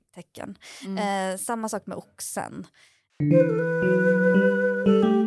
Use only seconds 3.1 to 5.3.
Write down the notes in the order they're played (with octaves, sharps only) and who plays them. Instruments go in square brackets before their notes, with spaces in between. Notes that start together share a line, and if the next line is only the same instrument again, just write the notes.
[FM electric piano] D3
[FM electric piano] E3 [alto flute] C5
[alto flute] B4
A4
B4
[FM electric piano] F#3
G3
[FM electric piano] G3 [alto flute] A4
[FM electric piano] A3 [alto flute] G4